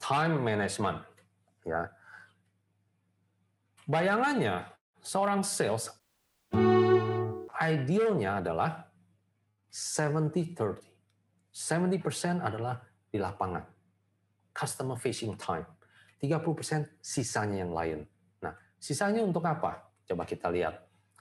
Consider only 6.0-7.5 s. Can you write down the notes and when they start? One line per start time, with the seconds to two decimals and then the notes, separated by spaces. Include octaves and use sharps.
6.53 A2 F#4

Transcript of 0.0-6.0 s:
time management. Ya. Bayangannya seorang sales